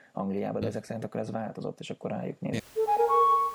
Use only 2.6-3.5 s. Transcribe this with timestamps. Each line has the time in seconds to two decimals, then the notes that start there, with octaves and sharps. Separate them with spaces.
2.76 A4
2.87 G#5
2.98 A#4
3.09 C#6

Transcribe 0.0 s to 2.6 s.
Angliába, de ezek szerint akkor ez változott, és akkor rájuk nézek.